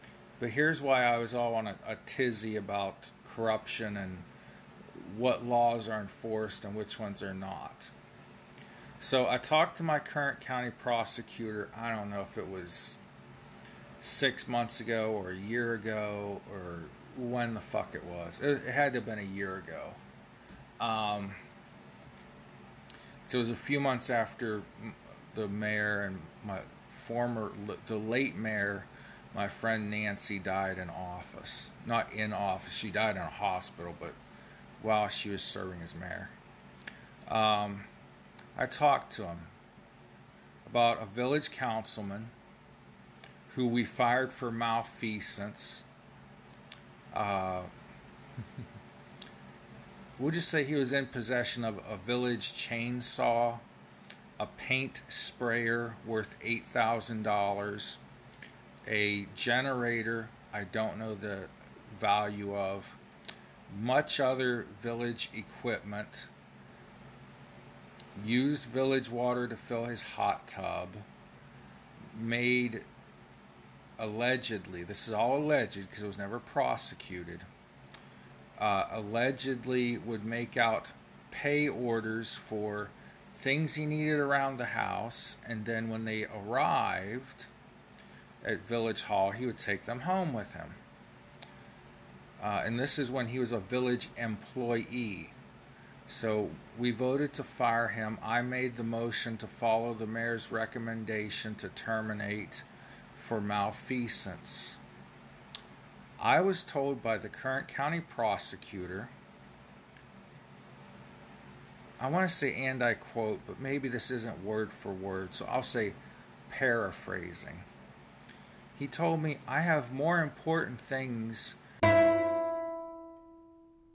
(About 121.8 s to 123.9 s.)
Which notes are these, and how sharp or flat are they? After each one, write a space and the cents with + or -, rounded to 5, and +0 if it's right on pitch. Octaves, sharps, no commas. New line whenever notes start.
E4 +5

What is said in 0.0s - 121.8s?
But here's why I was all on a, a tizzy about corruption and what laws are enforced and which ones are not. So I talked to my current county prosecutor. I don't know if it was six months ago or a year ago or when the fuck it was. It, it had to have been a year ago. Um, so it was a few months after the mayor and my former, the late mayor, my friend Nancy, died in office. Not in office, she died in a hospital, but while she was serving as mayor. Um, I talked to him about a village councilman who we fired for malfeasance. Uh, we'll just say he was in possession of a village chainsaw a paint sprayer worth $8,000, a generator I don't know the value of, much other village equipment, used village water to fill his hot tub, made allegedly, this is all alleged because it was never prosecuted, uh, allegedly would make out pay orders for things he needed around the house, and then when they arrived at Village Hall, he would take them home with him. Uh, and this is when he was a village employee. So we voted to fire him. I made the motion to follow the mayor's recommendation to terminate for malfeasance. I was told by the current county prosecutor I want to say and I quote, but maybe this isn't word for word, so I'll say paraphrasing. He told me, I have more important things